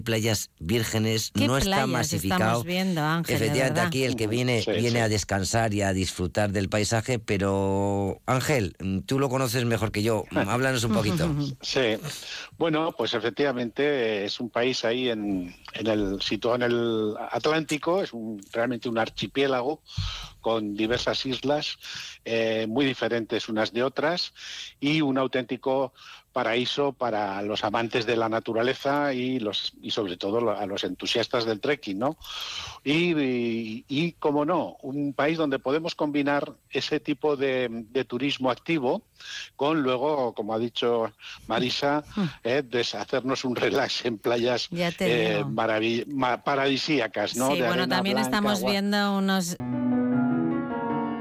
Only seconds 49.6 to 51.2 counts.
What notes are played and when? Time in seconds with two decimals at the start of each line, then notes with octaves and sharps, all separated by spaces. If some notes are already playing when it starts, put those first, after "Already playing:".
Already playing: B2
49.72 D4
49.92 B3
50.12 C#3
50.31 E3
50.51 C#4
50.70 A#3
50.90 D3